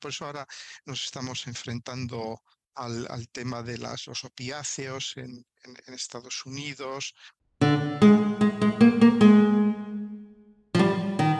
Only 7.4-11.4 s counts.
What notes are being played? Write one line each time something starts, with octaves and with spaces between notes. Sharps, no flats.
D3
G#3
G#3
G#3
A#3
A#3
G#3
F3
G3
D#3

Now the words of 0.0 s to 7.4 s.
Por eso ahora nos estamos enfrentando al, tema de los opiáceos en, Estados Unidos,